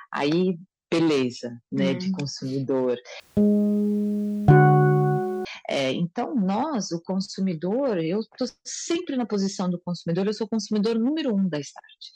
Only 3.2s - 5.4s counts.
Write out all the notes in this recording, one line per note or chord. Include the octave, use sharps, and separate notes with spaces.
G#3
D3 F#4 F#5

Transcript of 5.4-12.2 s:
É, então, nós, o consumidor, eu estou sempre na posição do consumidor, eu sou o consumidor número um da Start,